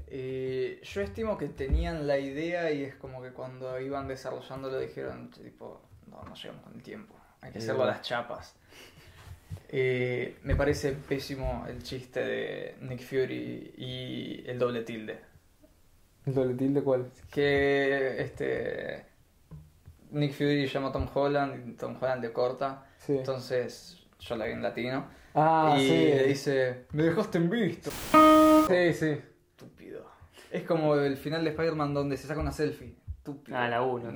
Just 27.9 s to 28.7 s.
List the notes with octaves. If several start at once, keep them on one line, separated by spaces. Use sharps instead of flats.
D#4 D#6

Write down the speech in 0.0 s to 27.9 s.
Eh, yo estimo que tenían la idea y es como que cuando iban desarrollándolo dijeron, tipo, no, no llegamos con el tiempo, hay que hacerlo a las chapas. Eh, me parece pésimo el chiste de Nick Fury y el doble tilde. ¿El doble tilde cuál? Que este Nick Fury llama a Tom Holland y Tom Holland le corta. Sí. Entonces yo la vi en latino. Ah, y sí. le dice, me dejaste en visto.